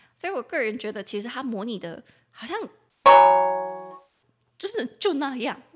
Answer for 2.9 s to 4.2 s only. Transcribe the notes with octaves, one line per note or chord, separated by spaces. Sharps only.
E3 F#3 C#5